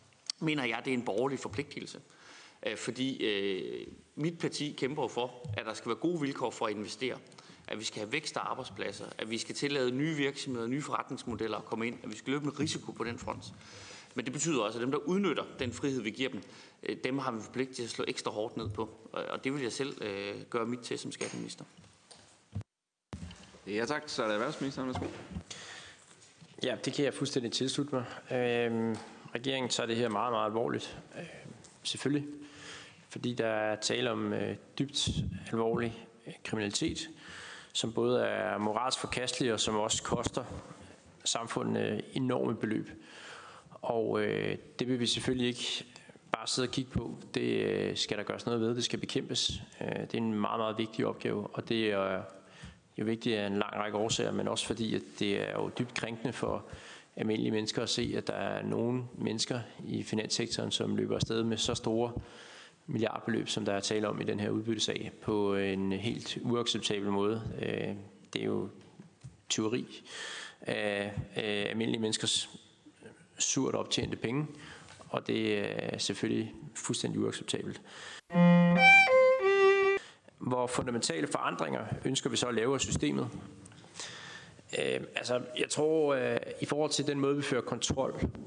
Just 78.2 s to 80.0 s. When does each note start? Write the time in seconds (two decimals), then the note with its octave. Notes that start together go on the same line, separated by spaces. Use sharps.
78.32 F3
78.79 G5
79.11 C5
79.43 G4